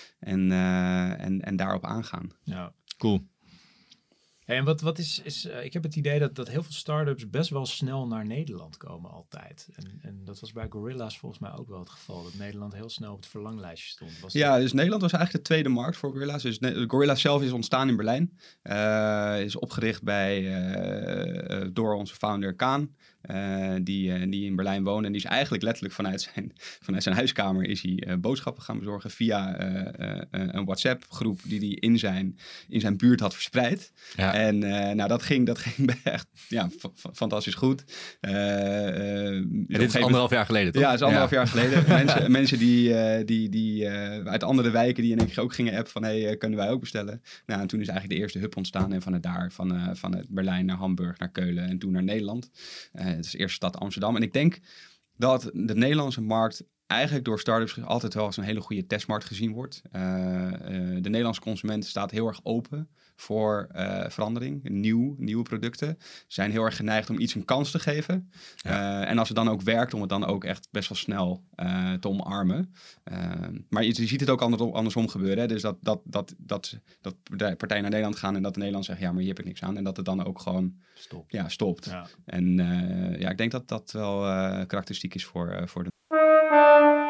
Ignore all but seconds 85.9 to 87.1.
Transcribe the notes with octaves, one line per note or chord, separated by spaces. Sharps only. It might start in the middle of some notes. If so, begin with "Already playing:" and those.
D#4
D4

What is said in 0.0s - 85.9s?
En, eh, en, en daarop aangaan. Ja. Cool. En wat, wat is, is eh, ik heb het idee dat, dat heel veel start-ups best wel snel naar Nederland komen altijd. En, en dat was bij Gorilla's volgens mij ook wel het geval. Dat Nederland heel snel op het verlanglijstje stond. Was dat- Ja, dus Nederland was eigenlijk de tweede markt voor Gorilla's. Dus Gorilla's zelf is ontstaan in Berlijn. Eh, is opgericht bij, eh, door onze founder Kaan. Eh, die, eh, die in Berlijn woonde. En die is eigenlijk letterlijk vanuit zijn, vanuit zijn huiskamer is hij eh, boodschappen gaan bezorgen via een WhatsApp groep die hij in zijn, in zijn buurt had verspreid. Ja. En nou, dat ging, dat ging echt ja, fa- fa- fantastisch goed. Dit is anderhalf jaar geleden, toch? ja, dat is anderhalf jaar geleden. mensen, mensen die, die, die uit andere wijken die in één keer ook gingen appen van hey, kunnen wij ook bestellen? Nou, en toen is eigenlijk de eerste hub ontstaan en vanuit daar, van, vanuit Berlijn naar Hamburg, naar Keulen en toen naar Nederland. Het is de eerste stad Amsterdam. En ik denk dat de Nederlandse markt eigenlijk door startups altijd wel als een hele goede testmarkt gezien wordt. Eh, eh, de Nederlandse consument staat heel erg open voor eh, verandering, nieuw, nieuwe producten. Zijn heel erg geneigd om iets een kans te geven. Eh, en als het dan ook werkt, om het dan ook echt best wel snel eh, te omarmen. Eh, maar je, je ziet het ook andersom, andersom gebeuren. Hè? Dus dat, dat, dat, dat, dat partij- partijen naar Nederland gaan en dat de Nederland zegt, ja, maar hier heb ik niks aan. En dat het dan ook gewoon Stop. ja, stopt. Ja. En eh, ja, ik denk dat dat wel eh, karakteristiek is voor, eh, voor de